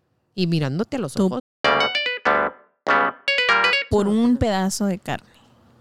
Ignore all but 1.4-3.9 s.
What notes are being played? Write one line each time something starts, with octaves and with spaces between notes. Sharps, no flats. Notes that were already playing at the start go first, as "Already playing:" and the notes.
D2 C#3 G3 A#3 D5
F#5
D5
B4
D2 D3 G3 B3
C#2 C#3 G3 B3
C#5
B4
A#2 G3 A#3 A#4
B4
C#5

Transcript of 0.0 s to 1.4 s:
y mirándote a los Tú ojos.